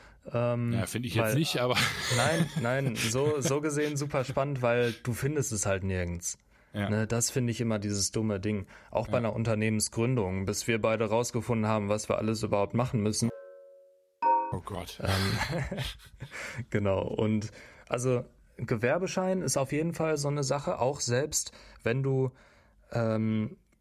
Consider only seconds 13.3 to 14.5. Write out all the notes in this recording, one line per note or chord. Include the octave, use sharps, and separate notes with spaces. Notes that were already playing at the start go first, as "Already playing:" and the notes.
Already playing: F#4 A#4 C#5
C#4 E4 G#4 C5 A#5